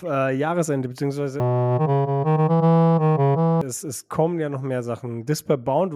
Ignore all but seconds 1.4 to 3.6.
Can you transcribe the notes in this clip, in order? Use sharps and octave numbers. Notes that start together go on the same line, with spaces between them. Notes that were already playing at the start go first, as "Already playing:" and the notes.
Already playing: B2
D#3
C#3
C#3
D#3
D#3
E3
E3
D#3
C#3
E3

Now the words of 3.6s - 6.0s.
es, es kommen ja noch mehr Sachen. Disper Bound